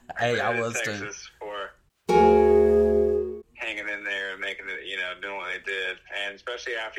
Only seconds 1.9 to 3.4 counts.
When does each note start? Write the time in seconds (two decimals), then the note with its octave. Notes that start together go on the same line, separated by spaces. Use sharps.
2.09 D2 F#4 G#4 A#4 G#5